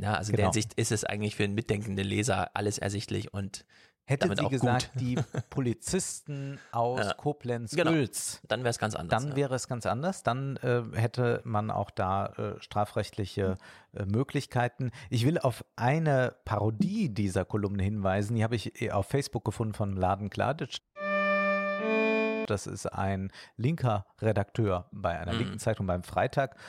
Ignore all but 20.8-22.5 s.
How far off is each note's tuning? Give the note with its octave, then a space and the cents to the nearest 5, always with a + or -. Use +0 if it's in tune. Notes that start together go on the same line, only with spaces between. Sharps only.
G3 +0 D5 +20
A3 +0 C#4 -20